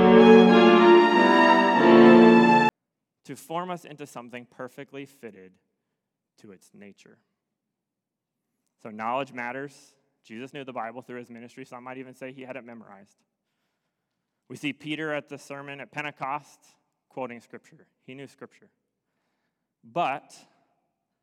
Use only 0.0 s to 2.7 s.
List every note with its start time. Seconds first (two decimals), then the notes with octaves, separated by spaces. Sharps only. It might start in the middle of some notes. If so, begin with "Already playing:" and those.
Already playing: D3 F#3 A#3
0.17 G#5
0.48 A3 D4 F4 G#5
0.80 A#5
1.12 G3 B3 E4
1.75 D3 F3 A#3 C#4 E4 A5
2.38 D3